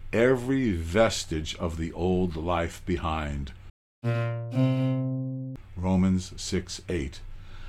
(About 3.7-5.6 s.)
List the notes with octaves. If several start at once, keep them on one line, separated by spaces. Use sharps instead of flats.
A#2
C3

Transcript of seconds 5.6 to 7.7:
Romans 6 8.